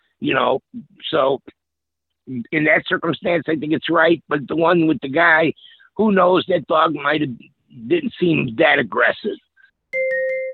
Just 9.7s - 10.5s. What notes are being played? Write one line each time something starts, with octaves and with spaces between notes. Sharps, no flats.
C5 C7
A#6
C5
C7